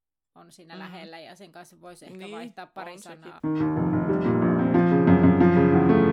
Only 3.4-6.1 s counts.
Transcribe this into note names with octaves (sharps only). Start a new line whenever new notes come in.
D#3
D#2
F1
F1
G3
A#2
A#1
C4
F3
C#3
F#2
F#2
F3
C#3
E2
A3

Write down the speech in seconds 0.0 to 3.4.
on siinä mm-hmm. lähellä ja sen kanssa voisi ehkä niin, vaihtaa pari on sanaa.